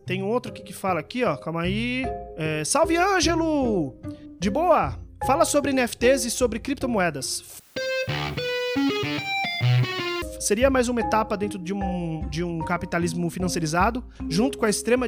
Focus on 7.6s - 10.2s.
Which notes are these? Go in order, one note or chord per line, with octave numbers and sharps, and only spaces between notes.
C5
D2
B4
C#4
G#4
D3
G5
F5
B2
F#4
F4